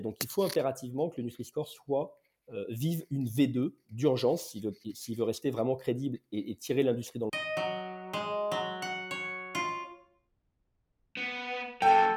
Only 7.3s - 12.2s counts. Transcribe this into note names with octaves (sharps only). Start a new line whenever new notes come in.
D#5
F#3
G#3
F#3
F#5
C#5
F4
B3
F#3 A#3 A4 G5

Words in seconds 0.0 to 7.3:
Donc il faut impérativement que le Nutri-Score soit vive une V2 d'urgence s'il veut, veut, rester vraiment crédible et, et tirer l'industrie dans